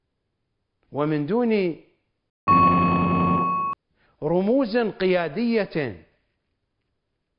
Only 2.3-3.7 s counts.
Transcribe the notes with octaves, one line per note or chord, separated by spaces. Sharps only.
G1 F2 C#6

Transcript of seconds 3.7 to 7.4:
رموز قيادية.